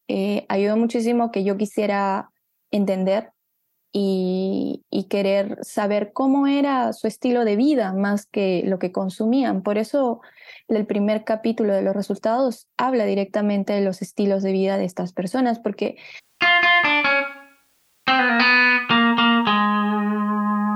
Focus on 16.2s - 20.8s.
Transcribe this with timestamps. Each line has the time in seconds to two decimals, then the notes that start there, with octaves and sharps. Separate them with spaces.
16.42 F4
16.63 F4
16.84 D4
17.04 C#4
18.08 C4
18.19 B3
18.29 A#3
18.39 B3
18.91 A#3
19.18 A#3
19.47 G#3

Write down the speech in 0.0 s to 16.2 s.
Eh, ayudó muchísimo que yo quisiera entender y, querer saber cómo era su estilo de vida más que lo que consumían. Por eso el primer capítulo de los resultados habla directamente de los estilos de vida de estas personas, porque